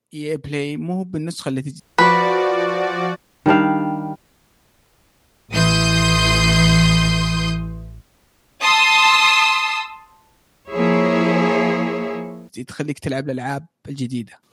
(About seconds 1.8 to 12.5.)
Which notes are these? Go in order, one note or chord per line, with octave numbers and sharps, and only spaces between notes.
F3 F#4 B4 D5
D#3 G3 D4 F5
A1 E3 C6 D#6 G6
A5 C6 D#6 E6
F3 A#3 E4 G#4 C#5 E5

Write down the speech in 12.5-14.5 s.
تخليك تلعب الألعاب الجديدة.